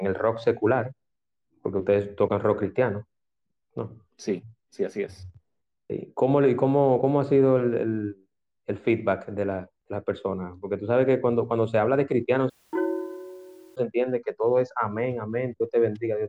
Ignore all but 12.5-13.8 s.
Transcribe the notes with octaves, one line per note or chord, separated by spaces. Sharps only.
E4 F#4 C#5